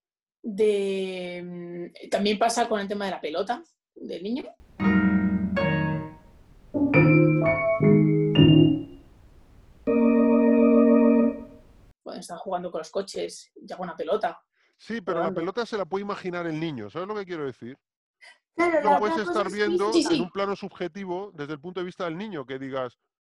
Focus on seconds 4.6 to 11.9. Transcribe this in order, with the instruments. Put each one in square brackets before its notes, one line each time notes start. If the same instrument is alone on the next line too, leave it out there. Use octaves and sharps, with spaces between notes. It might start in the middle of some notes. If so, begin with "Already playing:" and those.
[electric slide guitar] F2 A2 F#3 [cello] G3 [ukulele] D#4 A#4
[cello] D#3 [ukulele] C#5
[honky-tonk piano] C#4 D4
A#2 D#3 C5 E6 D7
E5 C#6 C#7
D#3 G#3 C7
A1 A#2 D#3 C#4 F7
[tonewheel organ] A#3 C#4 A#4 D5 D#5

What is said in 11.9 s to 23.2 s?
cuando está jugando con los coches y haga una pelota. Sí, pero la pelota se la puede imaginar el niño, ¿sabes lo que quiero decir? Claro, No puedes estar viendo sí, sí. en un plano subjetivo desde el punto de vista del niño que digas,